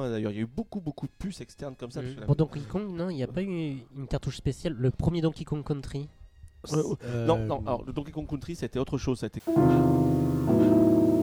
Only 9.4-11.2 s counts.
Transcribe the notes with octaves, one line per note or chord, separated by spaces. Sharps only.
E4
E2 C3 D#3 F4
A2 F#3 B3 E4
D#4
E4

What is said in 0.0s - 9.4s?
hein, D'ailleurs, il y a eu beaucoup beaucoup de puces externes comme ça. parce que la- Pour Donkey Kong, non, il n'y a pas eu une cartouche spéciale. Le premier Donkey Kong Country. Euh, Euh, Non, non, alors le Donkey Kong Country c'était autre chose, ça a été